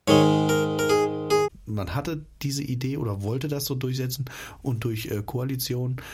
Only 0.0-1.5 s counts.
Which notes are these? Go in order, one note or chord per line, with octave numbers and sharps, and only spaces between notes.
G#2 D#3 G#3 C#5
A#4
A#4
G#4
G#4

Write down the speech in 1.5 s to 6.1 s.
man hatte diese Idee oder wollte das so durchsetzen und durch äh, Koalition